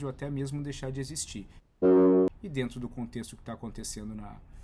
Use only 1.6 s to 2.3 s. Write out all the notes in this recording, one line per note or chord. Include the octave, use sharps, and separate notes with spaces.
F#2